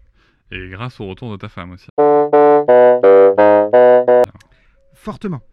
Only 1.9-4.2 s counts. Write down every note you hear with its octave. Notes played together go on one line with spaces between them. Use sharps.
D3
D3
B2
G2
G#2
B2
B2